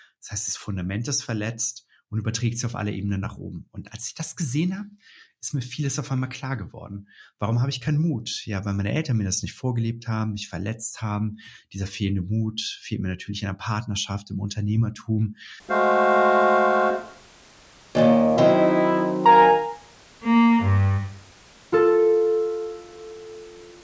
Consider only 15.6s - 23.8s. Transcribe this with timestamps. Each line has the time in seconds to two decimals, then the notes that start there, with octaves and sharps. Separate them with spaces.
15.69 G#3 A3 F#4 C5 F5
17.95 D#2 A#2 D#3
18.38 D#3 F#3 C4 D#4 E4
19.26 A#4 F5 G#5 A#5
20.25 A#3
20.63 G2
21.72 F4 A4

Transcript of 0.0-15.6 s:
Das heißt, das Fundament ist verletzt und überträgt sich auf alle Ebenen nach oben. Und als ich das gesehen habe, ist mir vieles auf einmal klar geworden. Warum habe ich keinen Mut? Ja, weil meine Eltern mir das nicht vorgelebt haben, mich verletzt haben. Dieser fehlende Mut fehlt mir natürlich in der Partnerschaft, im Unternehmertum,